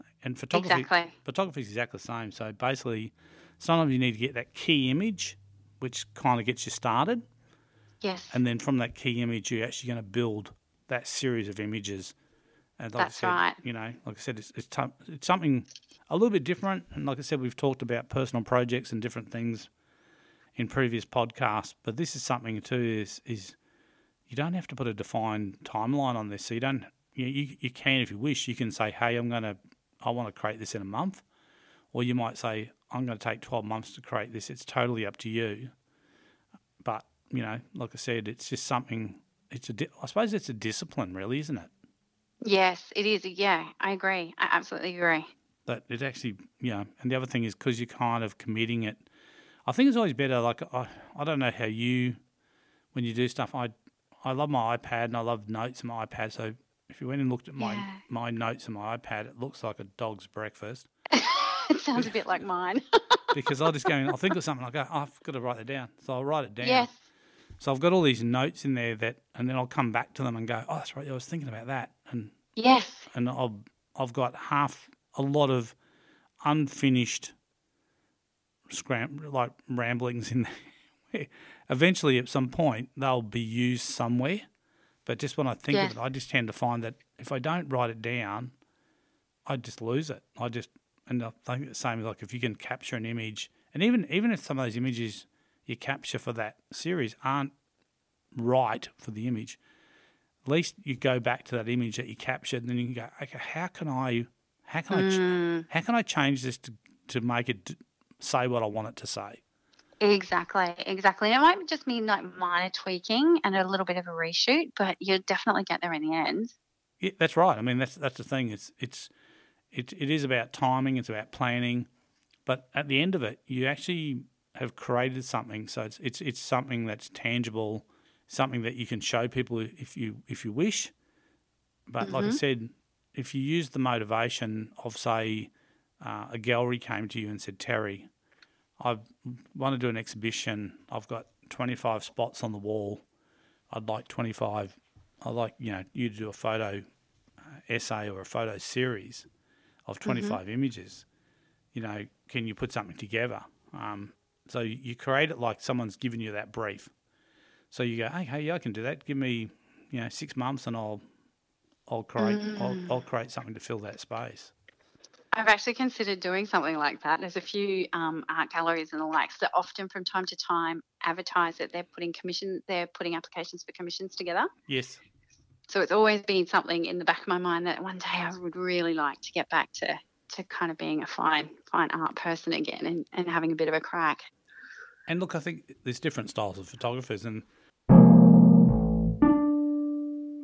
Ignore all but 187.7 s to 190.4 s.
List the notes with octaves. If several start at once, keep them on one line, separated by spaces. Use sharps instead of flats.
C3 F3 G#3 A#3
A1
D4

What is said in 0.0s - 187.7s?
And photography, Exactly. photography is exactly the same. So basically, sometimes you need to get that key image, which kind of gets you started, yes. and then from that key image, you're actually going to build that series of images. And like That's I said, right. you know, like I said, it's it's, t- it's something a little bit different. And like I said, we've talked about personal projects and different things in previous podcasts, but this is something too. Is is you don't have to put a defined timeline on this. So you don't. You, you, you can if you wish. You can say, hey, I'm to. I want to create this in a month, or you might say, I'm going to take 12 months to create this. It's totally up to you. But you know, like I said, it's just something. It's a. I suppose it's a discipline, really, isn't it? yes, it is. Yeah, I agree. I absolutely agree. That it actually, you know, and the other thing is because you're kind of committing it. I think it's always better. Like I, I don't know how you, when you do stuff, I, I love my iPad and I love notes on my iPad. So if you went and looked at my Yeah. my notes on my iPad, it looks like a dog's breakfast It sounds a bit like mine. because I'll just go and I'll think of something. I go, oh, I've got to write it down. So I'll write it down. yes. So I've got all these notes in there that, and then I'll come back to them and go, oh, that's right. I was thinking about that, and Yes. and I've I've got half a lot of unfinished scram like ramblings in there. Eventually, at some point, they'll be used somewhere. But just when I think Yes. of it, I just tend to find that if I don't write it down, I just lose it. I just and I think the same like if you can capture an image, and even even if some of those images you capture for that series aren't right for the image, at least you go back to that image that you captured, and then you can go, okay, how can I, how can I, ch- how can I change this to to make it d- say what I want it to say? Exactly, exactly. It might just mean like minor tweaking and a little bit of a reshoot, but you'll definitely get there in the end. Yeah, that's right. I mean, that's that's the thing. It's it's it, it is about timing. It's about planning, but at the end of it, you actually have created something. So it's it's it's something that's tangible, something that you can show people if you if you wish. But mm-hmm. like I mm-hmm. said, if you use the motivation of say uh, a gallery came to you and said, Terry, I want to do an exhibition. I've got 25 spots on the wall. I'd like 25. I'd like you know you to do a photo uh, essay or a photo series of 25 mm-hmm. images. You know, can you put something together? Um, so you create it like someone's given you that brief. So you go, hey, hey, yeah, I can do that. Give me, you know, six months, and I'll, I'll create, mm. I'll, I'll create something to fill that space. I've actually considered doing something like that. There's a few um, art galleries and the likes that often, from time to time, advertise that they're putting commission, they're putting applications for commissions together. Yes. So it's always been something in the back of my mind that one day I would really like to get back to to kind of being a fine fine art person again and, and having a bit of a crack. And look, I think there's different styles of photographers, and